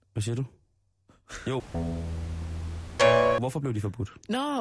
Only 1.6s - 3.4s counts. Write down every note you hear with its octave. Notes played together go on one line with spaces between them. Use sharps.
E2
A#2 B4 C#5 D5 E5